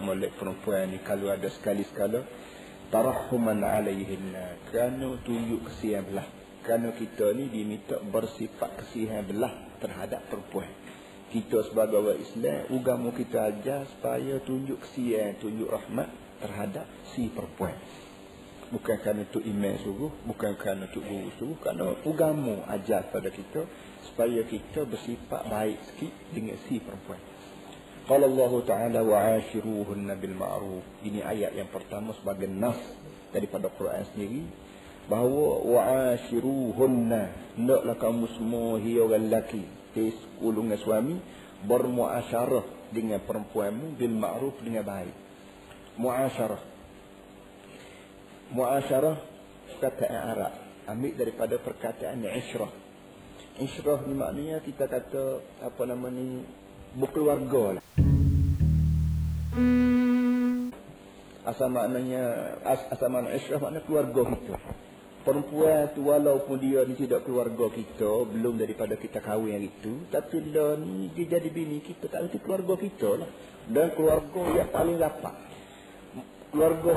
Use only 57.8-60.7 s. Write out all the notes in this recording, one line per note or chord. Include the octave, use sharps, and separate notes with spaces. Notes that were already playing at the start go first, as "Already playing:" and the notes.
F1 D2 C#3
D#1 D#2
B3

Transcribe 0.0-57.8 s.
malik perempuan ni kalau ada sekali-sekala tarahuman alaihinna. Kerana tunjuk kesian belah. Kerana kita ni diminta bersifat kesian belah terhadap perempuan. Kita sebagai orang Islam agama kita ajar supaya tunjuk kesian tunjuk rahmat terhadap si perempuan. Bukan kerana tu iman suruh bukan kerana tu guru suruh kerana agama ajar pada kita supaya kita bersifat baik sikit dengan si perempuan Qala Allah Ta'ala wa'ashiruhunna bil ma'ruf ini ayat yang pertama sebagai nas daripada Quran sendiri bahawa wa'ashiruhunna hendaklah kamu semua hiya orang lelaki ulungan suami bermuasyarah dengan perempuanmu bil ma'ruf dengan baik. Muasyarah. Muasyarah perkataan Arab. Ambil daripada perkataan isyrah. Isyrah ni maknanya kita kata apa nama ni berkeluarga